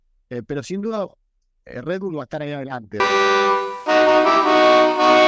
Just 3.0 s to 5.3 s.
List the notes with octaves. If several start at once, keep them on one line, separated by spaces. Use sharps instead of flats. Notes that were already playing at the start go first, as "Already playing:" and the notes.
Already playing: G4 B4
D#4 F#4
D#4 F#4
E4 G4
D#4 F#4
D#4 F#4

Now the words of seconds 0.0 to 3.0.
Eh, pero sin duda, eh, Red Bull va a estar ahí adelante.